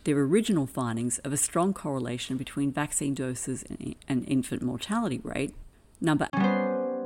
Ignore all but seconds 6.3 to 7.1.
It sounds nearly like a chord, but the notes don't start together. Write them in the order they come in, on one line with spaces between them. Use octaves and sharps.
C#4 G3 B3 C5